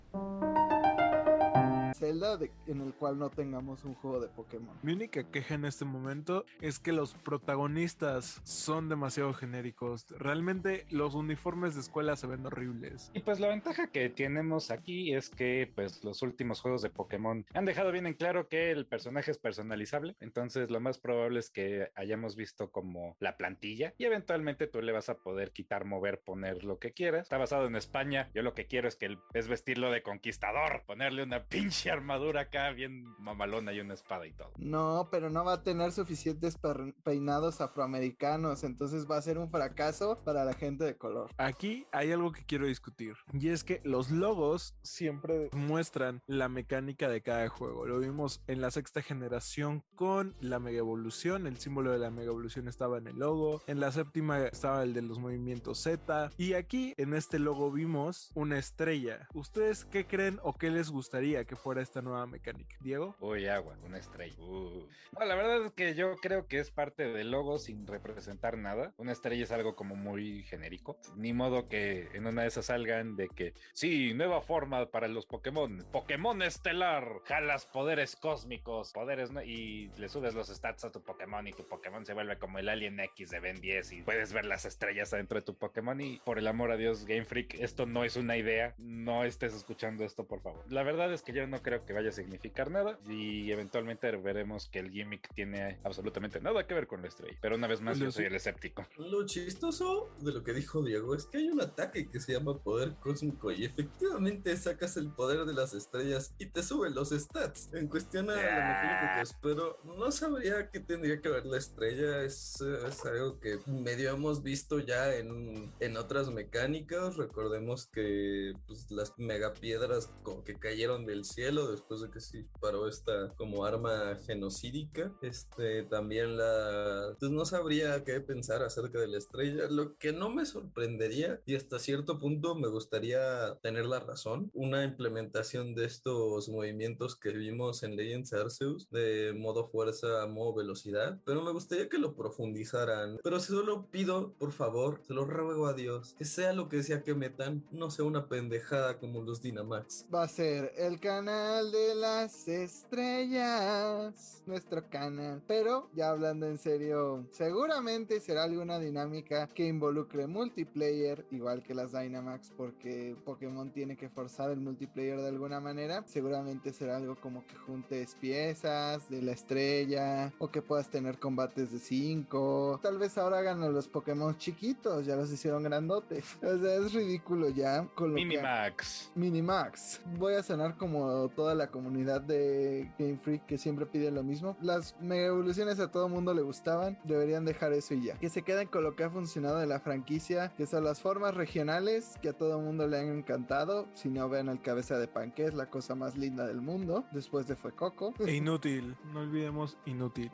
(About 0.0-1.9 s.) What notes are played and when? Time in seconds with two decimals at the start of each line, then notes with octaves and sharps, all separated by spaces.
0.14 G3
0.42 D#4
0.56 A#5
0.70 D#4 A5
0.84 G5
0.98 D#4 F5
1.12 D#5
1.26 D#4 D#5
1.41 G5
1.55 C3 G5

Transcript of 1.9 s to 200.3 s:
Zelda en el cual no tengamos un juego de Pokémon. Mi única queja en este momento es que los protagonistas son demasiado genéricos. Realmente los uniformes de escuela se ven horribles. Y pues la ventaja que tenemos aquí es que pues los últimos juegos de Pokémon han dejado bien en claro que el personaje es personalizable, entonces lo más probable es que hayamos visto como la plantilla y eventualmente tú le vas a poder quitar, mover, poner lo que quieras. Está basado en España, yo lo que quiero es que el- es vestirlo de conquistador, ponerle una pinche armadura acá bien mamalona y una espada y todo. No, pero no va a tener suficientes peinados afroamericanos, entonces va a ser un fracaso para la gente de color. Aquí hay algo que quiero discutir y es que los logos siempre muestran la mecánica de cada juego. Lo vimos en la sexta generación con la mega evolución, el símbolo de la mega evolución estaba en el logo, en la séptima estaba el de los movimientos Z y aquí en este logo vimos una estrella. ¿Ustedes qué creen o qué les gustaría que fuera esta nueva mecánica? Diego? Uy, agua, una estrella. Uh. No, la verdad es que yo creo que es parte del logo sin representar nada. Una estrella es algo como muy genérico. Ni modo que en una de esas salgan de que, sí, nueva forma para los Pokémon. Pokémon estelar. Jalas poderes cósmicos, poderes, ¿no? Y le subes los stats a tu Pokémon y tu Pokémon se vuelve como el Alien X de Ben 10 y puedes ver las estrellas adentro de tu Pokémon. Y por el amor a Dios, Game Freak, esto no es una idea. No estés escuchando esto, por favor. La verdad es que yo no creo que vaya a significar nada y eventualmente veremos que el gimmick tiene absolutamente nada que ver con la estrella. Pero una vez más, yo soy el escéptico. Lo chistoso curioso de lo que dijo Diego es que hay un ataque que se llama poder cósmico y efectivamente sacas el poder de las estrellas y te suben los stats. En cuestión a la mecánica que espero, no sabría qué tendría que ver la estrella. Es, es algo que medio hemos visto ya en, en otras mecánicas. Recordemos que pues, las megapiedras como que cayeron del cielo después de que se disparó esta como arma genocídica. Este también la pues no sabría qué pensar acerca de la estrella. Lo que no me sorprendería y hasta cierto punto me gustaría tener la razón, una implementación de estos movimientos que vimos en Legends Arceus de modo fuerza, modo velocidad, pero me gustaría que lo profundizaran. Pero si solo pido, por favor, se lo ruego a Dios, que sea lo que sea que metan, no sea una pendejada como los Dynamax. Va a ser el canal de las estrellas, nuestro canal. Pero ya hablando en serio, seguramente será alguna dinámica que involucre multiplayer, igual que las Dynamax, porque Pokémon tiene que forzar el multiplayer de alguna manera. Seguramente será algo como que juntes piezas de la estrella o que puedas tener combates de 5. Tal vez ahora hagan a los Pokémon chiquitos, ya los hicieron grandotes. O sea, es ridículo ya con lo que Minimax. Minimax. Voy a sonar como toda la comunidad de Game Freak que siempre pide lo mismo. Las mega evoluciones a todo mundo le gustaban. Deberían dejar eso y ya. Que se queden con lo que ha funcionado de la franquicia, que son las formas regionales que a todo mundo le han encantado. Si no vean al cabeza de pan, que es la cosa más linda del mundo. Después de Fue Coco. E inútil, no olvidemos inútil.